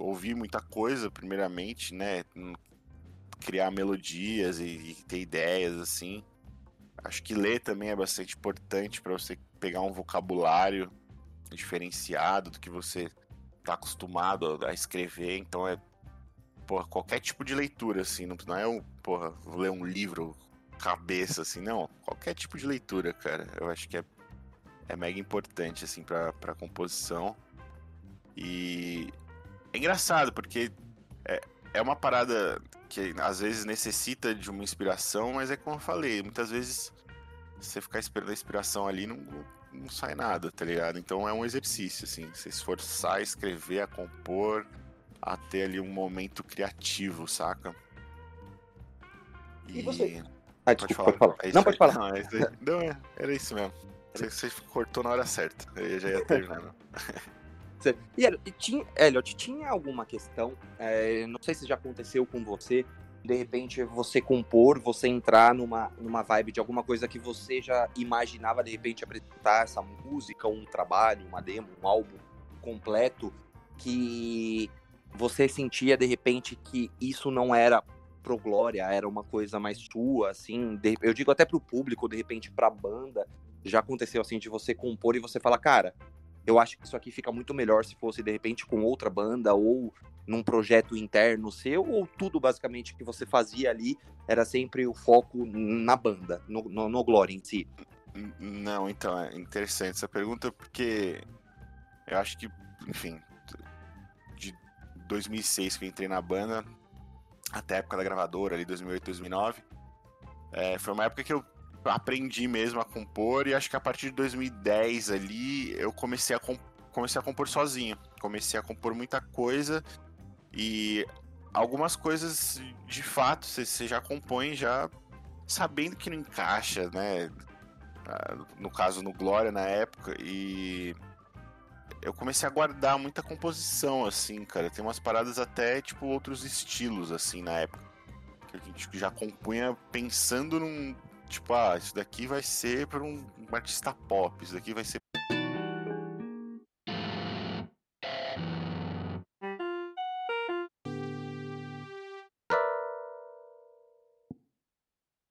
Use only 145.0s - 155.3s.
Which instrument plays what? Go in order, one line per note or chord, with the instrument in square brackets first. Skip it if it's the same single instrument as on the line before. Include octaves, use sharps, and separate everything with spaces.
[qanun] A5
[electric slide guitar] B2 E3 F#3 [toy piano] D#4 B5 [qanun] F#4 D5 A5
[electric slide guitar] E3 G3 F#5
[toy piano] D4 G#4
[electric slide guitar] A#3
E2 G#2 F3 G3 A3 F4
C5 C#5 E5 F5
F#2 E3
[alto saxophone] G3
F4
F#5
A#4
F4
[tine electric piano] A2 D3 B3 [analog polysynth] G4
[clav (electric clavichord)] A#4 B4 D5 E5